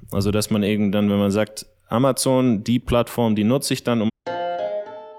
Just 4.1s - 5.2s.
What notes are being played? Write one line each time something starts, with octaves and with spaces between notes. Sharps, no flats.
F3
G#3
A4